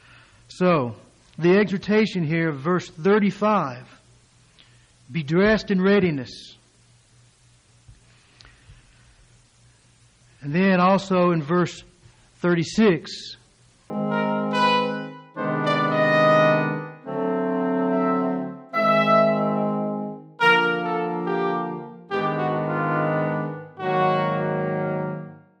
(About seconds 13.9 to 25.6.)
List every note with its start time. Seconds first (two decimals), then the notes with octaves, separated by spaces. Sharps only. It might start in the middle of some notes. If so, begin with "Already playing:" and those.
Already playing: D#3 G#3 C4
14.09 A#4
14.52 B4
15.36 C3 D#3 G#3 B3 D4 C5
15.65 D5
15.92 D#5
17.05 D3 F#3 A3 C4
17.89 E5
18.72 D#3 G#3 C4 E5
20.40 D3 F3 A#3 A#4
20.83 A4
21.26 G4
22.09 G#2 D#3 G#3 B3 D4 G4
22.37 F#4
22.66 F4
23.77 G#2 D#3 F#3 A#3 F#4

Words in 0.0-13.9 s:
So, the exhortation here, verse 35 be dressed in readiness. And then also in verse 36